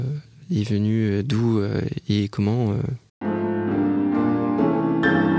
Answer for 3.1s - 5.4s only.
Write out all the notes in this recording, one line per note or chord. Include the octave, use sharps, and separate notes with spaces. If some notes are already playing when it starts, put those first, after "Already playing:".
G#2 F3 A3
F2 D3 G3 A#3
A#2 G3 A#3 D4
C3 E3 A3 C#4
G2 E3 G3 A#3 C#4 G6 A6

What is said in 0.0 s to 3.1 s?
est venu, d'où et comment,